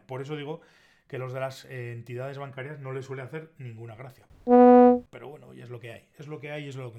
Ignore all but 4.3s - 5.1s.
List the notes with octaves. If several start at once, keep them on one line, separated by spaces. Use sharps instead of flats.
B3